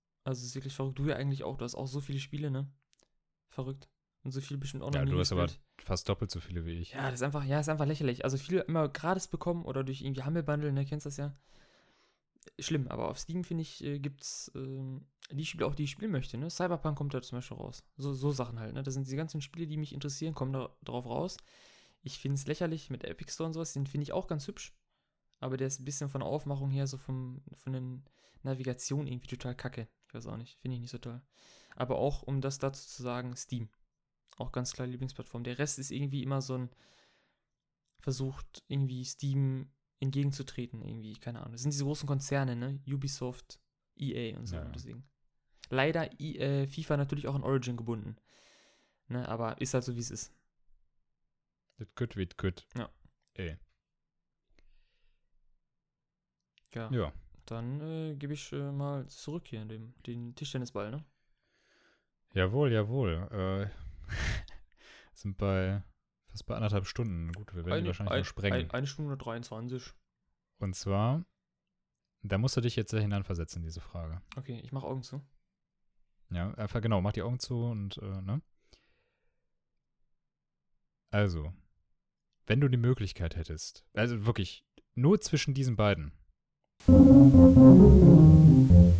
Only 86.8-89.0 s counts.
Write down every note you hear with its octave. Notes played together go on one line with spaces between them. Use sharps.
F2 C4
C#4
C4
C3 C#4
F2 C4
C3 C4
F#3
C#2 G#3
F#3
C#3 F3
D#3
F2
C3
F2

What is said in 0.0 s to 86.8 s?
Also es ist wirklich verrückt. Du ja eigentlich auch, du hast auch so viele Spiele, ne? Verrückt. Und so viele bestimmt auch Ja, noch nie du hast aber fast doppelt so viele wie ich. Ja, das ist einfach, ja, ist einfach lächerlich. Also viele immer gratis bekommen oder durch irgendwie Humble Bundle, ne, kennst das ja. schlimm, aber auf Steam, finde ich, äh, gibt es ähm, die Spiele auch, die ich spielen möchte. Ne? Cyberpunk kommt da zum Beispiel raus. So, so Sachen halt. Ne? Das sind die ganzen Spiele, die mich interessieren, kommen da drauf raus. Ich finde es lächerlich mit Epic Store und sowas. Den finde ich auch ganz hübsch. Aber der ist ein bisschen von der Aufmachung her, so vom, von der Navigation irgendwie total kacke. Ich weiß auch nicht. Finde ich nicht so toll. Aber auch, um das dazu zu sagen, Steam. Auch ganz klar Lieblingsplattform. Der Rest ist irgendwie immer so ein versucht, irgendwie Steam entgegenzutreten, irgendwie, keine Ahnung. Das sind diese großen Konzerne, ne? Ubisoft, EA und so. Ja. Deswegen. Leider äh, FIFA natürlich auch an Origin gebunden. Ne? Aber ist halt so, wie es ist. Das gut wird gut. Ja. Ey. Ja. Ja. Dann äh, gebe ich äh, mal zurück hier in dem, den Tischtennisball, ne? Jawohl, jawohl. Äh, sind bei fast bei anderthalb Stunden. Gut, wir werden die wahrscheinlich noch sprengen. ein, eine Stunde 23. Und zwar, da musst du dich jetzt sehr hineinversetzen in diese Frage. Okay, ich mache Augen zu. Ja, einfach genau, mach die Augen zu und, äh, ne? Also, wenn du die Möglichkeit hättest, also wirklich nur zwischen diesen beiden,